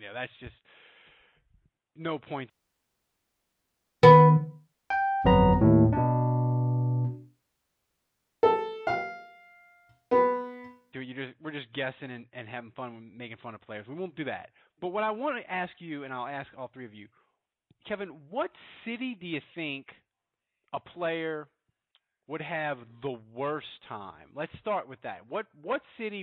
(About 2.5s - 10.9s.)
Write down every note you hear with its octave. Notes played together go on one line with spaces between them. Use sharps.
D#3 B3
G5
G1 F2 F#3 B3 B4 A#5
D#2 A2
B2 D4
A4
F5
B3